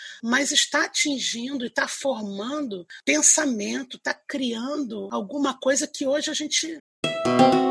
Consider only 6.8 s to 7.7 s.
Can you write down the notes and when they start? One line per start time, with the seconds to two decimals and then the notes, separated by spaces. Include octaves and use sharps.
7.04 E5
7.25 B2
7.39 C4
7.52 F#4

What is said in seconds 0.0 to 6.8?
mas está atingindo e está formando pensamento, está criando alguma coisa que hoje a gente